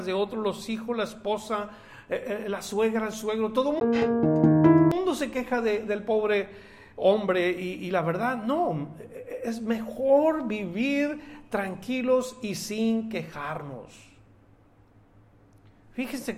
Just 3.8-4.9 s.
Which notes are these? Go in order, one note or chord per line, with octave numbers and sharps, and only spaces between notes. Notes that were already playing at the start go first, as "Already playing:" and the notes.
A#3
A#3
D#3
D#3
E4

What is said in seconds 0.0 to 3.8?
de otro, los hijos, la esposa, eh, eh, la suegra, el suegro, todo el